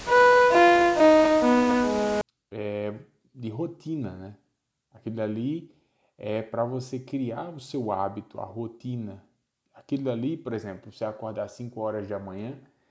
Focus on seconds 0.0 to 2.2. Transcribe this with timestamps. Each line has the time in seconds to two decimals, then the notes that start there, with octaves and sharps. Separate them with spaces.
0.08 B4
0.52 F4
0.97 D#4
1.42 B3
1.86 G#3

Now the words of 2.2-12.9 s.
é, de rotina, né? Aquilo dali é para você criar o seu hábito, a rotina. Aquilo dali, por exemplo, você acordar às 5 horas da manhã,